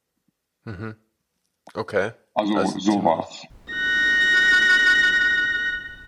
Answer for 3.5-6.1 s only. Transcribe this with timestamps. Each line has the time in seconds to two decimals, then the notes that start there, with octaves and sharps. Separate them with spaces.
3.74 F#6 A#6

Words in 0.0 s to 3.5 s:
Mhm. Okay. Also, also sowas.